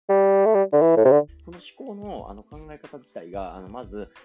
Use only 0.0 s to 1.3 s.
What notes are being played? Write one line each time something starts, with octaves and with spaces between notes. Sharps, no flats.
G3
A3
G3
D3
E3
A2
C3
D3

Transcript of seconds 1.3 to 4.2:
この思考のあの考え方自体が、あのまず、